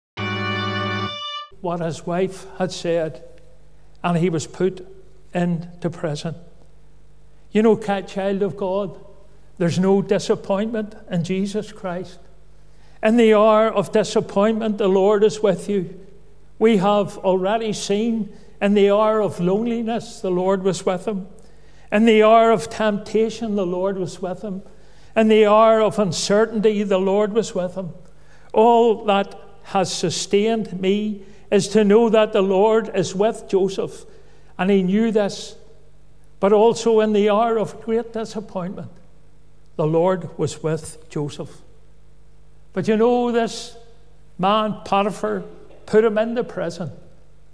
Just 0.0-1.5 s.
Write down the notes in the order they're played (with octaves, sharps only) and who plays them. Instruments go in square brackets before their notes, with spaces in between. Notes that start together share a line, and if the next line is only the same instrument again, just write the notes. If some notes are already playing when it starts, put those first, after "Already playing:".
[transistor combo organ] G#2 G3 F#4 [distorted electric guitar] D5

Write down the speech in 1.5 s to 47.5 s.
what his wife had said and he was put into prison. You know, child of God, there's no disappointment in Jesus Christ. In the hour of disappointment, the Lord is with you. We have already seen in the hour of loneliness, the Lord was with him. In the hour of temptation, the Lord was with him. In the hour of uncertainty, the Lord was with him. All that has sustained me is to know that the Lord is with Joseph, and he knew this. But also in the hour of great disappointment, the Lord was with Joseph. But you know, this man, Potiphar, put him in the prison.